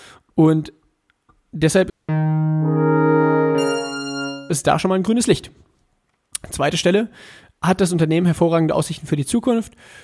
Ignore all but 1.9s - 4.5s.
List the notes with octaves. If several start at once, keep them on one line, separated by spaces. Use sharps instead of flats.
D#3
C#4 G#4 A#4
C#3 F6